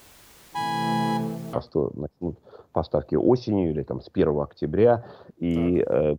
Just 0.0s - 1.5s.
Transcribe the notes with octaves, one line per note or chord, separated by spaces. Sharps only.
C3 E3 A3 G#5 B5